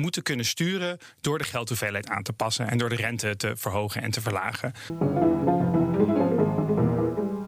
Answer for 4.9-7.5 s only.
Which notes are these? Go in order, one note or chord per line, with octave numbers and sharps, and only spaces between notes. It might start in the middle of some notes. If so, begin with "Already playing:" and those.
Already playing: E3
G1 C#3 C#4
F4
E2 E3 E4
C#3
F3 F4
F1
E3 E4
F1
G3
G#2 G#3
E4
C#4
F3 C4
A#3
G#1 G#3
G#1
G#3
E2 A#2 A#3
E3
G3 G#3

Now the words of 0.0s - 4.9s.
moeten kunnen sturen door de geldhoeveelheid aan te passen en door de rente te verhogen en te verlagen.